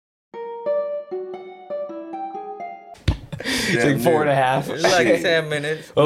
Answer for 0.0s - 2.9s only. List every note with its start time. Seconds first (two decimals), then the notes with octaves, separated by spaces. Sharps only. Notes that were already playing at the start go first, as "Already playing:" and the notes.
0.34 A#4
0.66 D5
1.11 F#4
1.34 F#5
1.70 D5
1.89 E4
2.13 G5
2.34 G#4
2.60 F5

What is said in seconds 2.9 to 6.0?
like four and a half. It's like 10 minutes. Well,